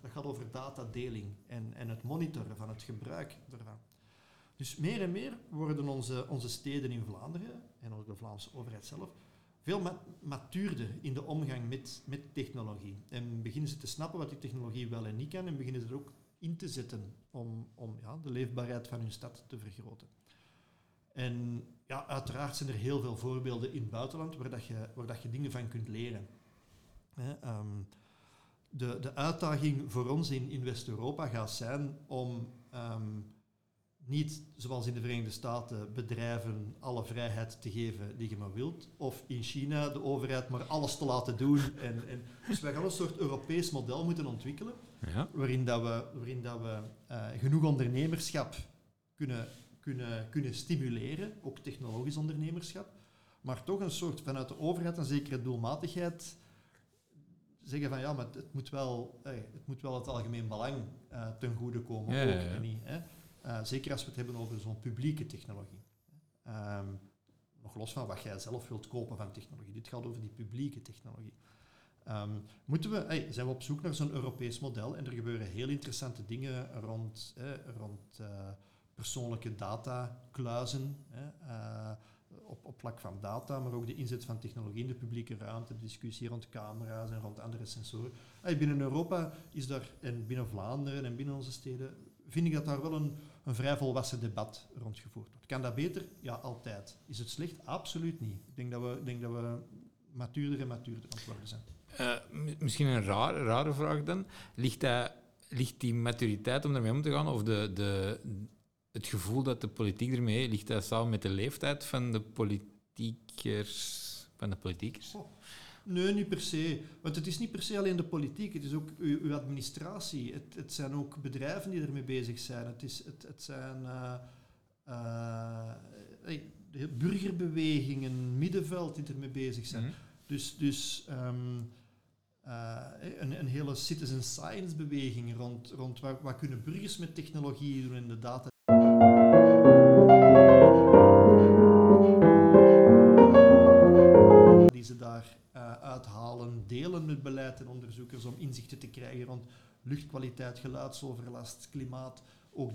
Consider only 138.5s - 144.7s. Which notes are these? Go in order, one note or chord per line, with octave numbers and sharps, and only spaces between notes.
A#2 E5
E5
A#2 F5
E5
E3 C#5
C3 C#5
G3
F5
E5
F2
C#5
C5
E3 A#4
C5
G2 A#4
G#3
G#3
G3
E3
G3 C5
A#2
F2 A#4
C#5
F2
C#5
F3 C#5
C#5
C5
G#2 A#4
G#4
F3 C5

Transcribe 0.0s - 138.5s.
Dat gaat over datadeling en, en het monitoren van het gebruik ervan. Dus meer en meer worden onze, onze steden in Vlaanderen en ook de Vlaamse overheid zelf veel ma- matuurder in de omgang met, met technologie. En beginnen ze te snappen wat die technologie wel en niet kan en beginnen ze er ook in te zetten om, om ja, de leefbaarheid van hun stad te vergroten. En ja, uiteraard zijn er heel veel voorbeelden in het buitenland waar, dat je, waar dat je dingen van kunt leren. Ehm, de, de uitdaging voor ons in, in West-Europa gaat zijn om ehm, niet, zoals in de Verenigde Staten, bedrijven alle vrijheid te geven die je maar wilt, of in China de overheid maar alles te laten doen. En, en, dus wij gaan een soort Europees model moeten ontwikkelen, Ja. waarin, dat we, waarin dat we eh, genoeg ondernemerschap kunnen, kunnen, kunnen stimuleren, ook technologisch ondernemerschap, maar toch een soort vanuit de overheid een zekere doelmatigheid zeggen van ja, maar het moet wel, eh, het, moet wel het algemeen belang eh, ten goede komen. Ja, ook, ja. en niet, hè. Eh, zeker als we het hebben over zo'n publieke technologie. Ehm, nog los van wat jij zelf wilt kopen van technologie. Dit gaat over die publieke technologie. Ehm, moeten we, zijn we op zoek naar zo'n Europees model en er gebeuren heel interessante dingen rond, rond eh, persoonlijke datakluizen, hè, eh, op, op vlak van data, maar ook de inzet van technologie in de publieke ruimte, de discussie rond camera's en rond andere sensoren. Binnen Europa is daar, en binnen Vlaanderen en binnen onze steden, vind ik dat daar wel een, een vrij volwassen debat rondgevoerd wordt. Kan dat beter? Ja, altijd. Is het slecht? Absoluut niet. Ik denk dat we, denk dat we matuurder en matuurder aan het worden zijn. Eh, misschien een raar, rare vraag dan. Ligt, dat, ligt die maturiteit om ermee om te gaan, of de, de, het gevoel dat de politiek ermee heeft, ligt dat samen met de leeftijd van de politiekers? Van de politiekers? Nee, niet per se. Want het is niet per se alleen de politiek, het is ook uw, uw administratie. Het, het zijn ook bedrijven die ermee bezig zijn. Het, is, het, het zijn hey, de burgerbewegingen, middenveld die ermee bezig zijn. Mhm. Dus, dus ehm, eh, een, een hele citizen science beweging rond, rond wat, wat kunnen burgers met technologie doen en de data